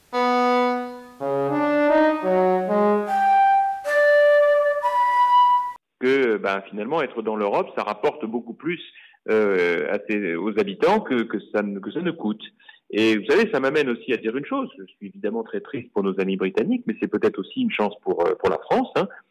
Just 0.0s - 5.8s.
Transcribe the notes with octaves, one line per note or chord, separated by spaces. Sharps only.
B3
C#3
D4
D#4
F#3
G#3
G5
D5
B5